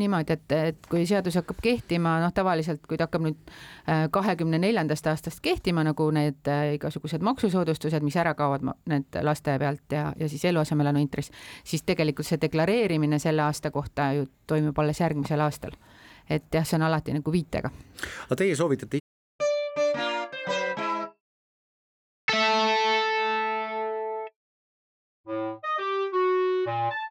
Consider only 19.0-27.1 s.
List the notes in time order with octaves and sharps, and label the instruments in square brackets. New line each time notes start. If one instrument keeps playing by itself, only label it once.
[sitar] D5
D4 D5
A#3 D4 F4
C5
F#3 B4 C5
G#3 E4
[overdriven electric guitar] A4 E5
[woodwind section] A2
D#5
G4
F#4
A#2
A5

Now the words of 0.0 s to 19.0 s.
niimoodi, et, et kui seadus hakkab kehtima, noh, tavaliselt kui ta hakkab nüüd äh, kahekümne neljandast aastast kehtima, nagu need äh, igasugused maksusoodustused, mis ära kaovad need laste pealt ja, ja siis eluasemelaenu intress, siis tegelikult see deklareerimine selle aasta kohta ju toimub alles järgmisel aastal et jah, see on alati nagu viitega. aga teie soovitate